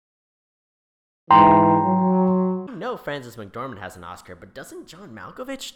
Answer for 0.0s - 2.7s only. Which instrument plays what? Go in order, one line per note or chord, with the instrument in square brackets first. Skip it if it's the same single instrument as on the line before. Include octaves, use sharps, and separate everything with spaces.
[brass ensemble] G#2 E3 [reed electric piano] G5 A#5 C6
[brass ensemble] F#3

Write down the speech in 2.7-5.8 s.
know Frances McDormand has an Oscar, but doesn't John Malkovich